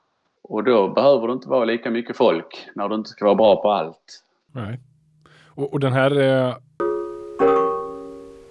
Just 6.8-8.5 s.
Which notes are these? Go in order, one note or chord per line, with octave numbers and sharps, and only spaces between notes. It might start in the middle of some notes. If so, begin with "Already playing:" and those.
Already playing: F4 G#4 C#5 D#6
C#4 G4 A#4 C#5 C#6
D#6
C#6